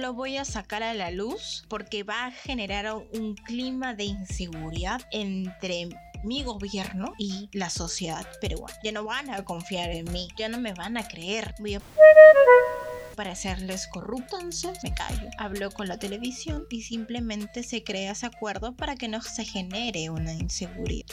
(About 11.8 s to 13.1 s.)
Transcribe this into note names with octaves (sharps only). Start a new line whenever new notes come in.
D#5
D#5
C#5
B4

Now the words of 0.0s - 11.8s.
lo voy a sacar a la luz porque va a generar un clima de inseguridad entre mi gobierno y la sociedad peruana. Ya no van a confiar en mí, ya no me van a creer, voy a